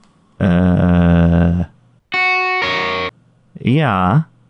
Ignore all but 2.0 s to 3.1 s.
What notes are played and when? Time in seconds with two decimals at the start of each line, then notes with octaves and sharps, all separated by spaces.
2.14 F#4
2.62 A#4 C#5